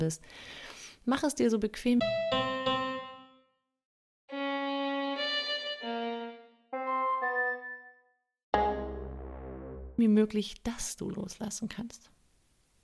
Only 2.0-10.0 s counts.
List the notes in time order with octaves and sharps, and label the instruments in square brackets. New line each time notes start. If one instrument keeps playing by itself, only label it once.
[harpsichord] E5
C4
C4
[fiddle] C#4
D5
A#3
[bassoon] C4
[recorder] C6
[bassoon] B3 [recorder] A6
[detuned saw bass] C2 [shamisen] G#3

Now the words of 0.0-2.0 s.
bist. Mach es dir so bequem